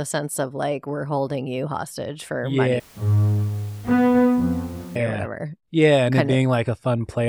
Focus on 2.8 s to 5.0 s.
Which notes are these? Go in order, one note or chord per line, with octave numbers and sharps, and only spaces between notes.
G#2
B3
F2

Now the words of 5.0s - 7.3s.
or whatever. yeah, and it kinda- being like a fun play